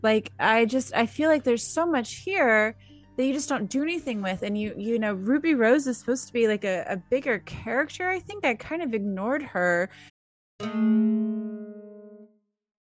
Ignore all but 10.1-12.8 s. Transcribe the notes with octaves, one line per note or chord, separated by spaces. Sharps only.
G#3 A3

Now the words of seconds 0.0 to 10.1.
Like I just I feel like there's so much here that you just don't do anything with. And you you know ruby rose is supposed to be like a, a bigger character. I think i kind of ignored her